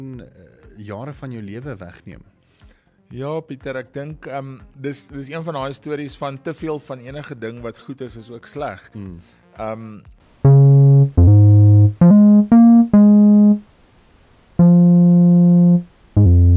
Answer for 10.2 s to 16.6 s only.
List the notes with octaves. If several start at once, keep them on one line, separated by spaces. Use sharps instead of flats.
C#3
F2
G#2
F3
G#3
A#3
G#3
F3
G#2
F2